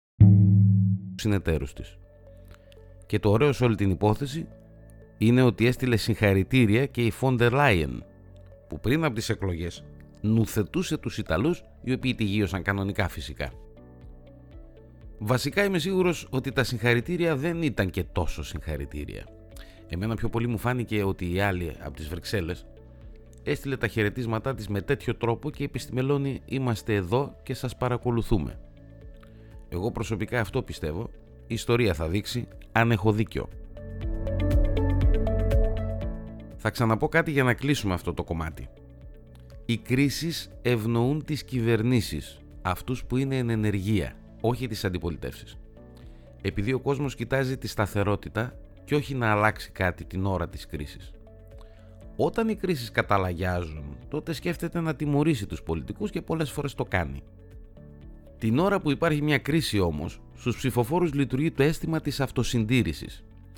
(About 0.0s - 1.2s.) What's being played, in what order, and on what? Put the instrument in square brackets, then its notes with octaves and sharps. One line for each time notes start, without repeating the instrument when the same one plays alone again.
[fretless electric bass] G#2 F#3